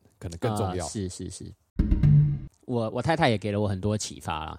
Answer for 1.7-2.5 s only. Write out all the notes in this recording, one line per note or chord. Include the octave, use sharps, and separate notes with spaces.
D#4
D#4
D3